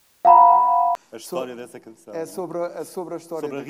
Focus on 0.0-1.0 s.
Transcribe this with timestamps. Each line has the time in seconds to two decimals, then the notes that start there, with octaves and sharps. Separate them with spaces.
0.25 F5 F#5 A#5 B5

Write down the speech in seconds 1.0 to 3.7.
a história sobre, dessa canção. É sobre a, sobre a história sobre a da